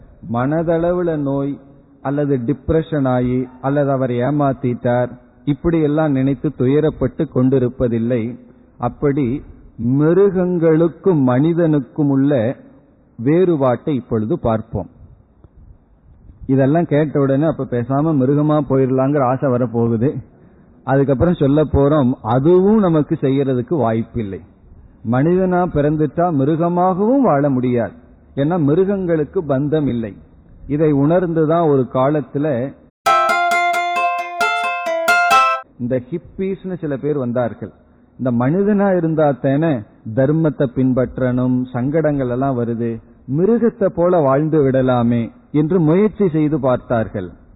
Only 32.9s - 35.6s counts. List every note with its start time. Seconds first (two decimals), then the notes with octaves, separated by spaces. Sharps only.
33.06 F4 E5 G5
33.29 F4 F5
33.51 F4 F5
33.73 F4 F5
33.96 C5
34.19 F4
34.41 A4 F5
34.64 C5
34.86 E4
35.08 C5 F5
35.31 C5 E5 G5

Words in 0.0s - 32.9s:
மனதளவுல நோய் அல்லது டிப்ரெஷன் ஆகி அல்லது அவர் ஏமாத்திட்டார் இப்படி எல்லாம் நினைத்து துயரப்பட்டு கொண்டிருப்பதில்லை. அப்படி மிருகங்களுக்கும் மனிதனுக்கும் உள்ள வேறுபாட்டை இப்பொழுது பார்ப்போம். இதெல்லாம் கேட்ட உடனே அப்ப பேசாம மிருகமா போயிடலாங்கிற ஆசை வரப்போகுது. அதுக்கப்புறம் சொல்ல போறோம் அதுவும் நமக்கு செய்யறதுக்கு வாய்ப்பில்லை. மனிதனா பிறந்துட்டா மிருகமாகவும் வாழ முடியாது. ஏன்னா மிருகங்களுக்கு பந்தம் இல்லை. இதை உணர்ந்துதான் ஒரு காலத்துல